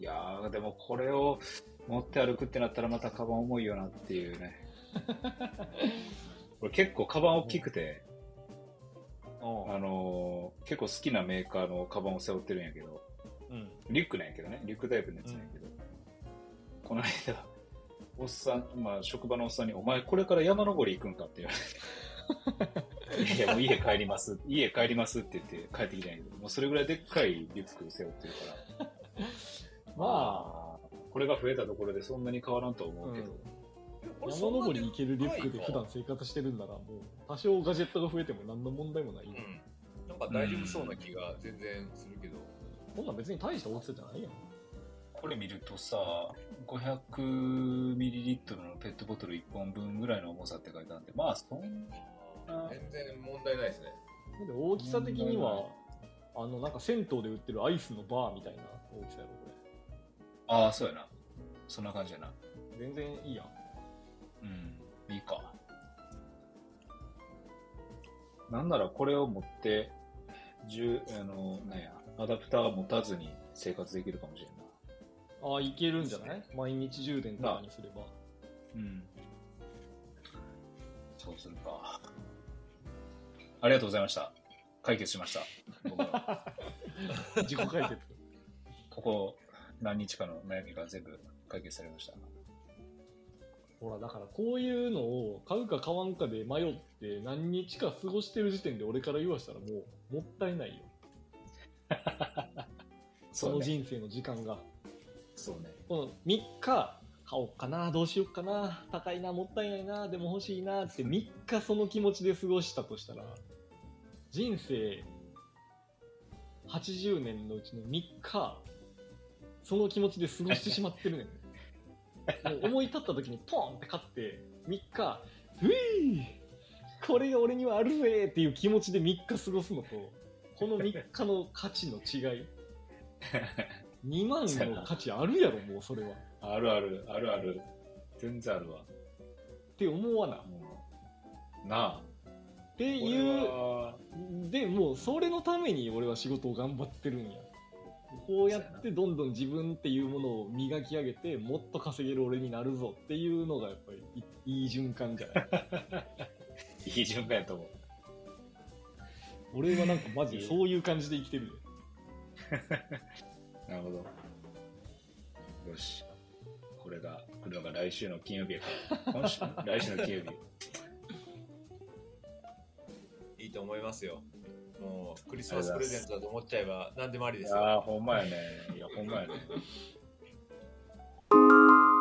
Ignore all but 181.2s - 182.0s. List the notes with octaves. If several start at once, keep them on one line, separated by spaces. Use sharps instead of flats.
C4 D#4 G#4 C6 D#6
D6 F6
C6 D#6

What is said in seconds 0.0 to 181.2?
やー、でもこれを持って歩くってなったらまたカバン重いよなっていうね。これ結構カバン大きくて、ああのー結構好きなメーカーのカバンを背負ってるんやけど、うん。リュックなんやけどね、リュックタイプのやつなんやけど、この間、おっさん、まあ職場のおっさんに、お前これから山登り行くんかって言われて。いや、もう家帰ります。家帰りますって言って帰ってきたんやけど、もうそれぐらいでっかいリュック背負ってるから。まあ、これが増えたところでそんなに変わらんとは思うけど、あ、山登りに行けるリュックで普段生活してるんなら、もう、多少ガジェットが増えても何の問題もないよ。うん。なんか大丈夫そうな気が全然するけど。こんなん別に大した大きさじゃないやん。これ見るとさ、500ml のペットボトル1本分ぐらいの重さって書いてあるんで、まあそん な、全然問題ないですね。で大きさ的には、あの、なんか銭湯で売ってるアイスのバーみたいな大きさやろ、こああ、そうやな。そんな感じやな。れ。全然いいやん。うん、いいか。なんならこれを持って、じゅあの、なんや、アダプター持たずに生活できるかもしれんな。ああ、いけるんじゃない？毎日充電とかにすれば。うん。そうするか。ありがとうございました。解決しました。自己解決。ここ何日かの悩みが全部解決されました。ほら、だからこういうのを買うか買わんかで迷って何日か過ごしてる時点で俺から言わしたらもうもったいないよ。そのね。人生の時間が。そうね。この3日買おうかな、どうしようかな、高いな、もったいないな、でも欲しいなって3日その気持ちで過ごしたとしたら、人生 80年のうちの3日、その気持ちで過ごしてしまってるねん。もう思い立った時にポンって買って、3日、うい これが俺にはあるぜっていう気持ちで3日過ごすのと、この3日の価値の違い。2万 の価値あるやろ、もうそれは。あるある、あるある。全然あるわ。って思わな。もうなあ。っていう、はで、もうそれのために俺は仕事を頑張ってるんや。こうやってどんどん自分っていうものを磨き上げて、もっと稼げる俺になるぞっていうのがやっぱりいいい循環じゃない？いい循環やと思う。俺はなんかマジでそういう感じで生きてるよ。なるほど。よし。これが、来るのが来週の金曜日やから。今週、 来週の金曜日。いいと思いますよ。もう、クリスマスプレゼントだと思っちゃえば何でもありですよ。いやー、ほんまやね。いや、ほんまやね。